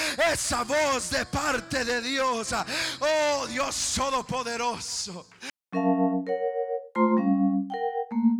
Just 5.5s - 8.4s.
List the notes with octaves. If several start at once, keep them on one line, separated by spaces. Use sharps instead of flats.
F#3 C#4 A#4 E5 F5 A5
A#4 C#5 F#5
A3 F4 C5 A#5 C6
G3 C#4 F5
A#4 F#5 G5
A3 A#3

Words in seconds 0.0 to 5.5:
esa voz de parte de Dios. Oh Dios Todopoderoso.